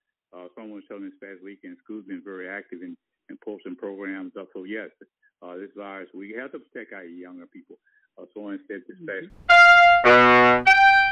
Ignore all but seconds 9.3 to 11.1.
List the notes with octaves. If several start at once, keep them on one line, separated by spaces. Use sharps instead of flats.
F5
B2
G5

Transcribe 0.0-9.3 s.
Uh, someone was telling me this past weekend, schools been very active in, in posting programs up. So yes, uh, this virus, we have to protect our younger people. Uh, someone said this past mm-hmm.